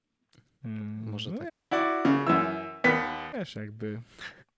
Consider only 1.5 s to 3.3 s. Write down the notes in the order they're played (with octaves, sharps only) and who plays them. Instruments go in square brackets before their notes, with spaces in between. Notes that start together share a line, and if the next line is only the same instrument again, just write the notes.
[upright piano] E4 F#4 D5
[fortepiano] C#3
[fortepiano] F#2 E3 [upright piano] E6
[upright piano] D#2 B6 [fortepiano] B3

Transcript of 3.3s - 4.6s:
wiesz, jakby...